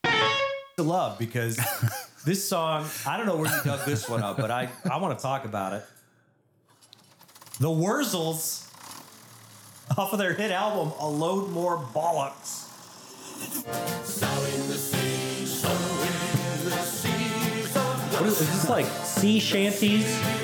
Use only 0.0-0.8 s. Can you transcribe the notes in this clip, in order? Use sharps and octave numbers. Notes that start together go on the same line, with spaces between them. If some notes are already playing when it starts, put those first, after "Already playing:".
A#4
A4
C#5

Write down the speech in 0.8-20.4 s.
of love because this song, I don't know where you dug this one up, but I, I want to talk about it. The Wurzels, off of their hit album, A Load More Bollocks. What is, is this like sea shanties,